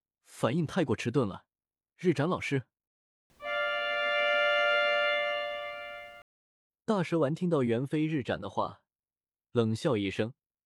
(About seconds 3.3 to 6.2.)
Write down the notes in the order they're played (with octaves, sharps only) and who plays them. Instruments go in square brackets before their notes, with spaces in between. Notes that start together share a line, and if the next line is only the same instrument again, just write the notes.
[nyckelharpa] D5 F5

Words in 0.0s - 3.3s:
反应太过迟钝了，日斩老师。